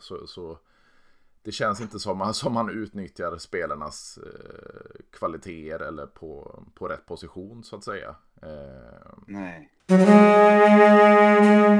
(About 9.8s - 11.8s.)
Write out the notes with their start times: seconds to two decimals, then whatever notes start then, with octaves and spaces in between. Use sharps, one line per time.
9.89 F#3
9.99 F#3
10.06 G#3
11.43 G#3